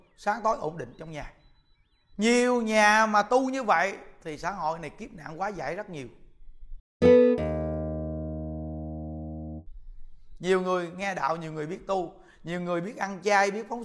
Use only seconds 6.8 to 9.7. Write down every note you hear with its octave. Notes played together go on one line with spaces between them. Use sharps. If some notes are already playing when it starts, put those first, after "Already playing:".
B3 A4 B4 F#5
D#2